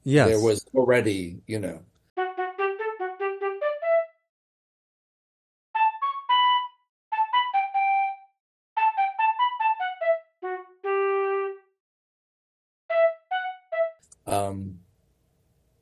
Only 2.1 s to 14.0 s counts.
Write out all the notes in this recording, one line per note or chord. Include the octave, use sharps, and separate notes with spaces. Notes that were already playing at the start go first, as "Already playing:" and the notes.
F#4
F#4
G4
A4
F#4
G4
G4
D5
E5
A5
C#6
B5
A5
B5
G5
G5
A5
G5
A5
B5
A5
F#5
E5
F#4
G4
E5
F#5
E5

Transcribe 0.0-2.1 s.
Yeah. There was already, you know,